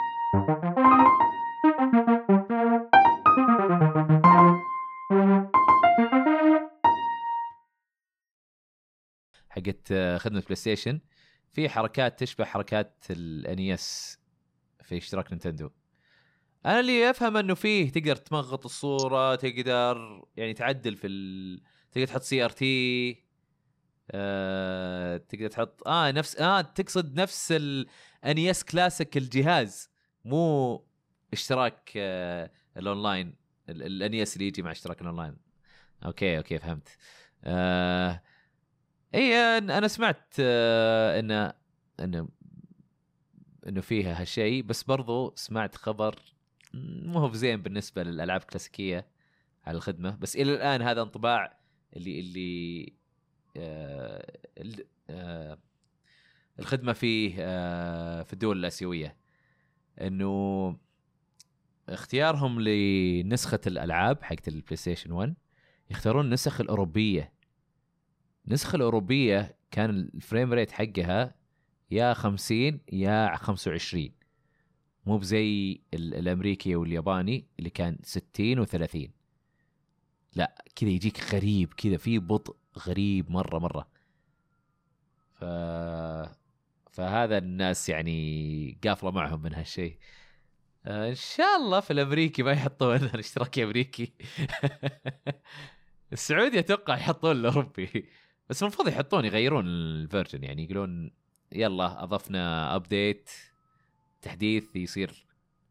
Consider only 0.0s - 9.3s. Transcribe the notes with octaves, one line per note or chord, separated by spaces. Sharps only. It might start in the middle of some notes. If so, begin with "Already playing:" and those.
Already playing: A#5
G2
D#3
F3
C4
C6
D#6
A#5
C6
A#5
D#4
C4
A#3
A#3
G3
A#3
G5
A#5
D#6
C4
A#3
G3
F3
D#3
D#3
D#3
F3 C6
A#5
C6
G3
C6
C6
F5
A#3
C4
D#4
A#5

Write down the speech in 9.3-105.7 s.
حقت خدمة PlayStation في حركات تشبه حركات ال NES في اشتراك Nintendo. أنا اللي أفهم إنه فيه تقدر تمغط الصورة تقدر يعني تعدل في ال... تقدر تحط CRT آه... تقدر تحط آه نفس آه تقصد نفس ال NES Classic الجهاز مو اشتراك آه الأونلاين. ال- ال NES اللي يجي مع اشتراك ال online. okay okay فهمت. آه... إي أنا سمعت آه انه انه إنه فيها هالشيء بس برضو سمعت خبر مو هو زين بالنسبة للألعاب الكلاسيكية على الخدمة. بس إلى الآن هذا انطباع اللي اللي ال- الخدمة فيه آه في الدول الآسيوية إنه اختيارهم لنسخة الألعاب حقت ال PlayStation 1 يختارون النسخ الأوروبية. النسخة الأوروبية كان ال frame rate حقها يا 50 يا 25 مو بزي ال- الأمريكي والياباني اللي كان 60 و30 لا كذا يجيك غريب كذا في بطء. غريب مرة مرة. ف فهذا الناس يعني قافله معهم من هالشيء. آه، إن شاء الله في الأمريكي ما يحطون الاشتراك أمريكي. السعودي أتوقع يحطون الأوروبي. بس المفروض يحطون يغيرون ال version يعني يقولون يلا أضفنا update تحديث يصير